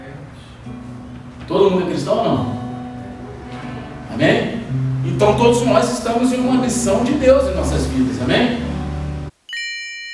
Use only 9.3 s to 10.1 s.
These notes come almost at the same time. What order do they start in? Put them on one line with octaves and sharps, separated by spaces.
F#7 A#6 D7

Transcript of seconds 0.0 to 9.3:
Todo mundo é cristão ou não? Amém? Então todos nós estamos em uma missão de Deus em nossas vidas, amém?